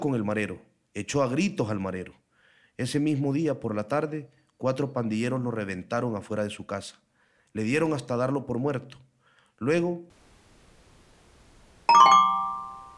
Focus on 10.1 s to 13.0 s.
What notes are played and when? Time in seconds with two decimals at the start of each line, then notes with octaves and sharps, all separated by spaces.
11.89 A#5
11.95 D6
12.00 C6
12.06 G5
12.11 D6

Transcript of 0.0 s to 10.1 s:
con el marero, echó a gritos al marero. Ese mismo día por la tarde, cuatro pandilleros lo reventaron afuera de su casa. Le dieron hasta darlo por muerto. Luego